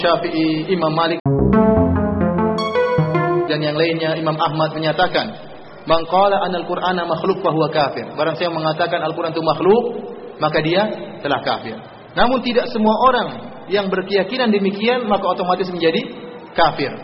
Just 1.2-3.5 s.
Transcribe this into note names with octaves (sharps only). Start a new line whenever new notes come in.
C#3
C2
A3
F2
G#3
F3
A3
C#6
B4
D#3
F4